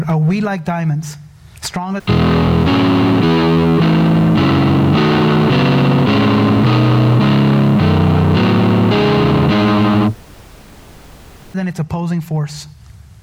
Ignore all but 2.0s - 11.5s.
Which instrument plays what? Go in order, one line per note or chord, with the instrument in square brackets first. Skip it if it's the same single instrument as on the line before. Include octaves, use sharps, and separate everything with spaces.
[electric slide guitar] E2 B2 G#3
A2 F#3 C#4
E3 B3 E4 G#4
E3 A3 D#4
F#2 C#3 G#3 C#4 E4
D#3 A3 D#4 F#4
C#3 F#3 B3
A2 G#3 C#4
B2 A3 D#4
C#3 G#3 D#4
F#2 D#3 A3
A2 F#3 B3
E2 C#3 G#3 D#4 G#4
A2 G#3 D#4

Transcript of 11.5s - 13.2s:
than its opposing force?